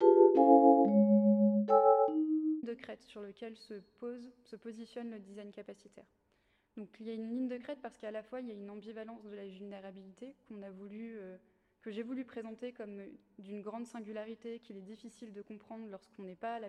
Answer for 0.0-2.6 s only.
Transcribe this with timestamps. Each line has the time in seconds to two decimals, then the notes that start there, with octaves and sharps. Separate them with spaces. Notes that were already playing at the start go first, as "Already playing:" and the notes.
0.01 F4 G4 G#4 B4 A5
0.35 C#4 E4 A4 C5 F5 G#5
0.85 G#3 C#5
1.68 A4 C#5 G5 G#5 E6
2.08 D#4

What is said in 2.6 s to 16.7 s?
de crête sur laquelle se, pose, se positionne le design capacitaire. Donc il y a une ligne de crête parce qu'à la fois il y a une ambivalence de la vulnérabilité que j'ai voulu présenter comme d'une grande singularité qu'il est difficile de comprendre lorsqu'on n'est pas la